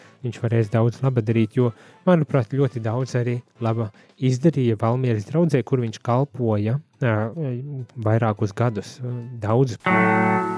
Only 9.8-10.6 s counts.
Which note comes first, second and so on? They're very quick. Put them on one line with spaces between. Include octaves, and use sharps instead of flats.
F#3 A2 A3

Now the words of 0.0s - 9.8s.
viņš varēs daudz laba darīt, jo, manuprāt, ļoti daudz arī laba izdarīja Valmieras draudzē, kur viņš kalpoja vairākus gadus, daudzus